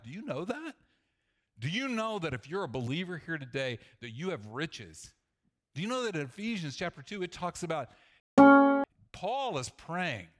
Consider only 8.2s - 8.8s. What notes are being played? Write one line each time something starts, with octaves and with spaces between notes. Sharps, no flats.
C#4